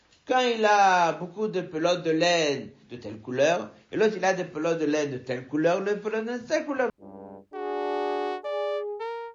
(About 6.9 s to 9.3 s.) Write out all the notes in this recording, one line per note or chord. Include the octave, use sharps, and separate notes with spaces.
C#2 G2
D4 F#4 G#4
G#4 D5
A#4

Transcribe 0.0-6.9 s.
quand il a beaucoup de pelotes de laine de telle couleur, et l'autre il a des pelotes de laine de telle couleur, le pelote de telle couleur.